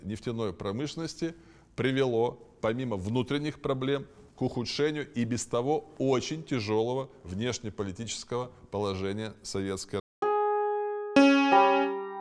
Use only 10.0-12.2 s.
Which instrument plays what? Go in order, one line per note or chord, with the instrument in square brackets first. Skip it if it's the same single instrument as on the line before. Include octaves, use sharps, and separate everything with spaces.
[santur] G#4
[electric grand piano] C#4
[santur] G3 A#5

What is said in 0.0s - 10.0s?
нефтяной промышленности привело, помимо внутренних проблем, к ухудшению и без того очень тяжелого внешнеполитического положения Советской